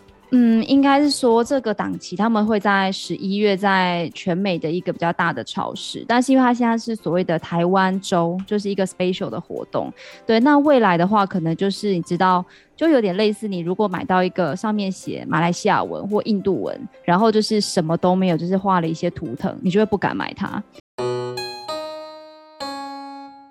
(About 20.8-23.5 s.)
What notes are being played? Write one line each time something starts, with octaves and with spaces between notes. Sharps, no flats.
B2
G#5
D#4
C#4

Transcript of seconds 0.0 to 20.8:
嗯，应该是说这个档期他们会在十一月在全美的一个比较大的超市，但是因为它现在是所谓的台湾周，就是一个 special 的活动。对，那未来的话，可能就是你知道，就有点类似你如果买到一个上面写马来西亚文或印度文，然后就是什么都没有，就是画了一些图腾，你就会不敢买它。